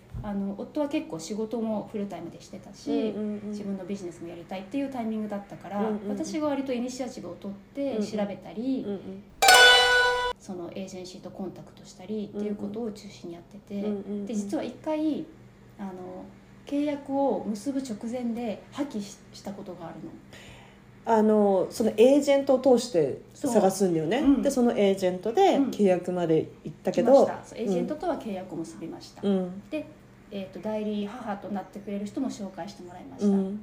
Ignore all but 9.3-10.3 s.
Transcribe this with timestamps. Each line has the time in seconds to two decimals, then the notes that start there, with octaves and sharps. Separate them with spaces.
9.42 G5
9.48 F#5
9.54 B4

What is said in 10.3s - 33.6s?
そのエージェンシーとコンタクトしたりっていうことを中心にやってて、うんうんうん。で実は一回あの契約を結ぶ直前で破棄ししたことがあるの。あのそのエージェントを通して探すんだよね、うん。でそのエージェントでうん。契約まで行ったけど、した。そうエージェントとは契約を結びました、うん。で、えー、と代理母となってくれる人も紹介してもらいました、うん。